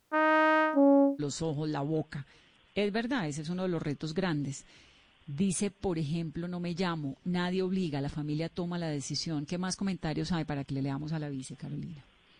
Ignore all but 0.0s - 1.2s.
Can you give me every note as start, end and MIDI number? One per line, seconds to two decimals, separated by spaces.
0.13 0.76 63
0.76 1.11 61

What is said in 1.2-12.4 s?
los ojos, la boca. Es verdad, ese es uno de los retos grandes. Dice, por ejemplo, no me llamo, nadie obliga, la familia toma la decisión. ¿Qué más comentarios hay para que le leamos a la vice, Carolina?